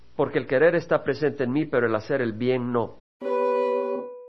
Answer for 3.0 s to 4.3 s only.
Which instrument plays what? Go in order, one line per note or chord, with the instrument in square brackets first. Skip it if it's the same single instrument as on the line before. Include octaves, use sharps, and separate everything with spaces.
[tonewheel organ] B3 G4 C#5 [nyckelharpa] B4